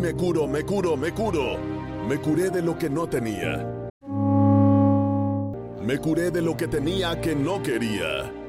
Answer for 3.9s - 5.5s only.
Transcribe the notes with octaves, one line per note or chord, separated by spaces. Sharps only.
G#2 C#4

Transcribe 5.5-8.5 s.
Me curé de lo que tenía que no quería.